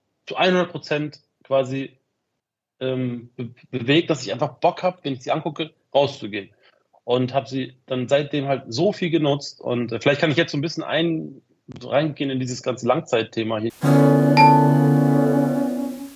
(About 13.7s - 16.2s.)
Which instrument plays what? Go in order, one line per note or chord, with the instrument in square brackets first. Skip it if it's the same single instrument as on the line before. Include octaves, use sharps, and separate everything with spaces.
[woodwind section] A#2 E3 B3 [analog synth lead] D3 [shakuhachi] C#4
[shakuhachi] C#4 [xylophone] A5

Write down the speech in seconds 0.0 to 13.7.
zu 100 Prozent quasi ähm, be bewegt, dass ich einfach Bock habe, wenn ich sie angucke, rauszugehen. Und habe sie dann seitdem halt so viel genutzt. Und äh, vielleicht kann ich jetzt so ein bisschen ein, reingehen in dieses ganze Langzeitthema hier.